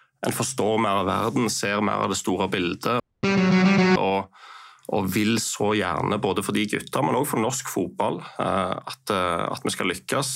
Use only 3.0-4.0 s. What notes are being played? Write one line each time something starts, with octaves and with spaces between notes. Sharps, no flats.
G3
F#3
F#3
G3
F#3